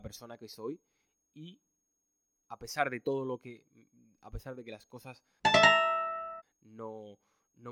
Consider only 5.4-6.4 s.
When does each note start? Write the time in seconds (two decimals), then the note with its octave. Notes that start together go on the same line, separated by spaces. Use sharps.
5.45 A5
5.54 E5
5.63 A#5